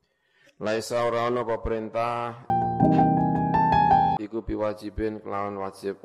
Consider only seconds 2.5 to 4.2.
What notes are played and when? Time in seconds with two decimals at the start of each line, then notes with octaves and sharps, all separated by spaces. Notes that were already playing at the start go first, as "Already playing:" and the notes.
Already playing: A#2 F3 G5
2.62 G5
2.80 C3 E3 G3 A#3 D#4 G5
2.98 G5
3.17 G#5
3.35 G#5
3.54 A5
3.72 G#5
3.91 G5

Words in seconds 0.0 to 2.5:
Laisa ora ana apa perintah